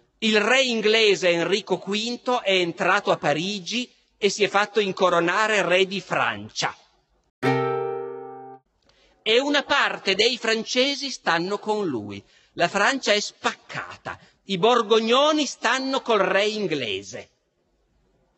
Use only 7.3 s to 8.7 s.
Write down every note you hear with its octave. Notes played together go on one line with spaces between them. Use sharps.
C3 G4 A4 A#4 G5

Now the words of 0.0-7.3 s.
il re inglese Enrico V è entrato a Parigi e si è fatto incoronare re di Francia.